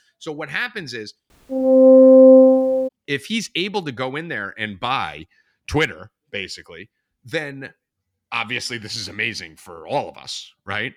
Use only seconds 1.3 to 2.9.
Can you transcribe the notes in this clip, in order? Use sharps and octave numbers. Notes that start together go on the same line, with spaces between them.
C4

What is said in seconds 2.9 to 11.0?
if he's able to go in there and buy Twitter, basically, then obviously this is amazing for all of us, right?